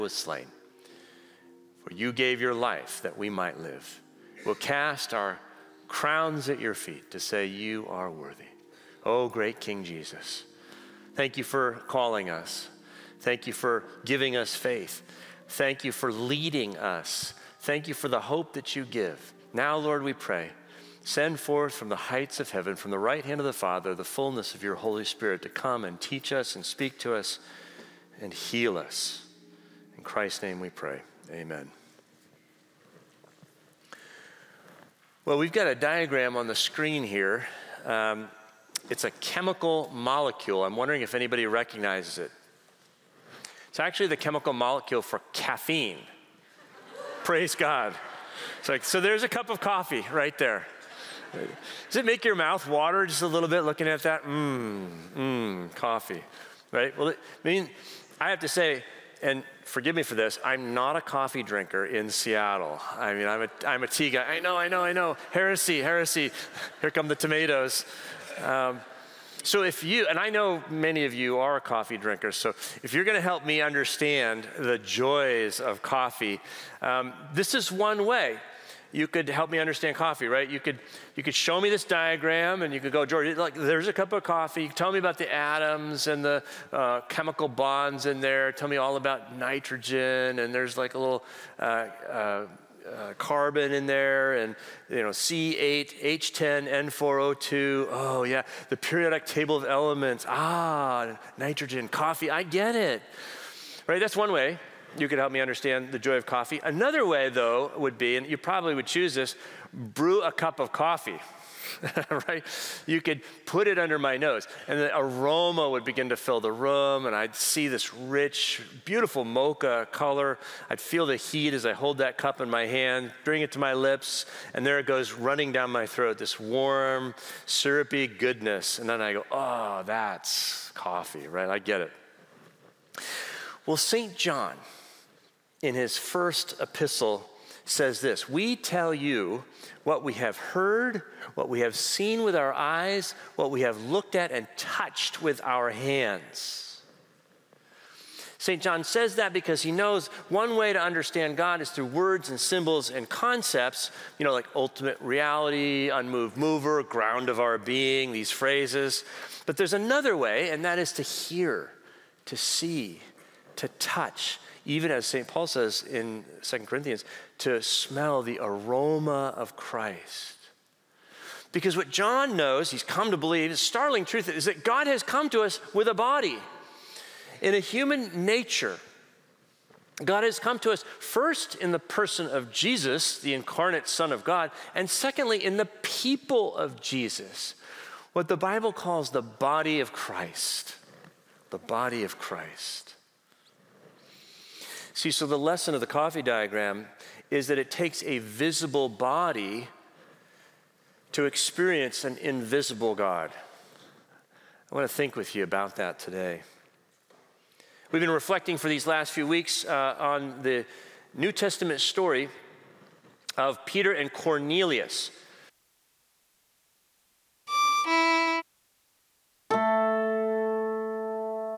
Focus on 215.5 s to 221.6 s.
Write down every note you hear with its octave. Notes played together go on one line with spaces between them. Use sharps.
D6
E4
A3 A4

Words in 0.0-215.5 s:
was slain, for you gave your life that we might live. We'll cast our crowns at your feet to say, You are worthy. Oh, great King Jesus. Thank you for calling us. Thank you for giving us faith. Thank you for leading us. Thank you for the hope that you give. Now, Lord, we pray, send forth from the heights of heaven, from the right hand of the Father, the fullness of your Holy Spirit to come and teach us and speak to us and heal us. In Christ's name we pray. Amen. Well, we've got a diagram on the screen here. Um, it's a chemical molecule. I'm wondering if anybody recognizes it. It's actually the chemical molecule for caffeine. Praise God. It's like, so there's a cup of coffee right there. Does it make your mouth water just a little bit looking at that? Mmm, mmm, coffee, right? Well, I mean, I have to say, and forgive me for this, I'm not a coffee drinker in Seattle. I mean, I'm a, I'm a tea guy. I know, I know, I know. Heresy, heresy. Here come the tomatoes. Um, so, if you, and I know many of you are coffee drinkers, so if you're going to help me understand the joys of coffee, um, this is one way you could help me understand coffee, right? You could, you could show me this diagram and you could go, George, like, there's a cup of coffee. Tell me about the atoms and the uh, chemical bonds in there. Tell me all about nitrogen. And there's like a little uh, uh, uh, carbon in there and you know C8, H10, N4O2. Oh yeah, the periodic table of elements. Ah, nitrogen, coffee. I get it. Right? That's one way you could help me understand the joy of coffee. Another way though would be, and you probably would choose this, brew a cup of coffee. right? You could put it under my nose, and the aroma would begin to fill the room, and I'd see this rich, beautiful mocha color. I'd feel the heat as I hold that cup in my hand, bring it to my lips, and there it goes running down my throat, this warm, syrupy goodness. And then I go, oh, that's coffee, right? I get it. Well, St. John, in his first epistle, says this We tell you what we have heard, what we have seen with our eyes, what we have looked at and touched with our hands. St. John says that because he knows one way to understand God is through words and symbols and concepts, you know, like ultimate reality, unmoved mover, ground of our being, these phrases. But there's another way, and that is to hear, to see, to touch, even as St. Paul says in 2 Corinthians, to smell the aroma of Christ. Because what John knows, he's come to believe, the startling truth is that God has come to us with a body. In a human nature, God has come to us first in the person of Jesus, the incarnate Son of God, and secondly in the people of Jesus, what the Bible calls the body of Christ. The body of Christ. See, so the lesson of the coffee diagram is that it takes a visible body to experience an invisible God. I want to think with you about that today. We've been reflecting for these last few weeks uh, on the New Testament story of Peter and Cornelius.